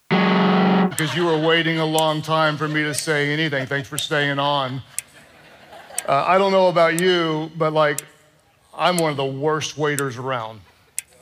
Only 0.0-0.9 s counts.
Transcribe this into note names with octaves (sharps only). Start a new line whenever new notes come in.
F#3 G#3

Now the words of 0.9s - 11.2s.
because you were waiting a long time for me to say anything. Thanks for staying on. Uh, I don't know about you, but like, I'm one of the worst waiters around.